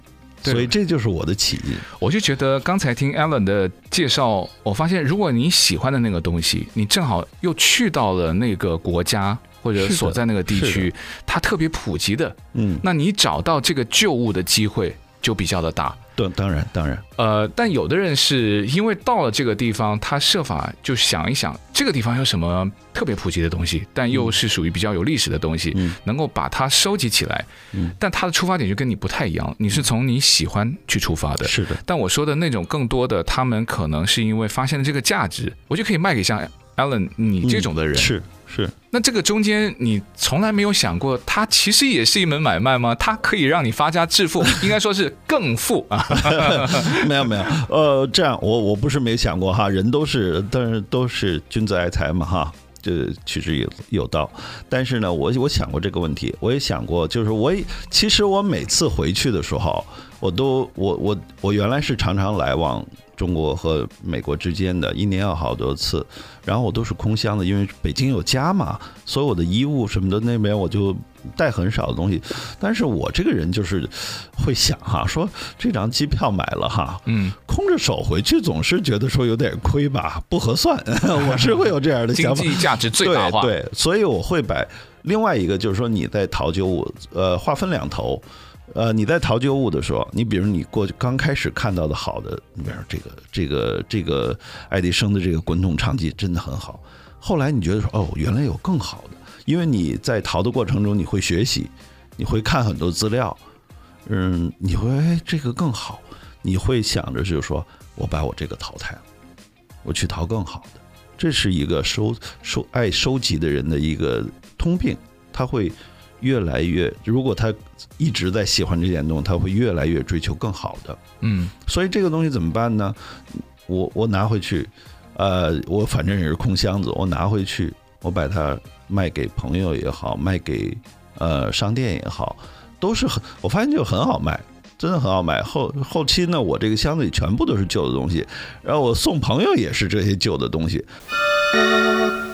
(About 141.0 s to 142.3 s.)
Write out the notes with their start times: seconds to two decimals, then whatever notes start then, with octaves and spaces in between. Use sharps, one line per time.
141.12 D5 D#6 F6 F#6 A6
141.53 A3 F#4 A#6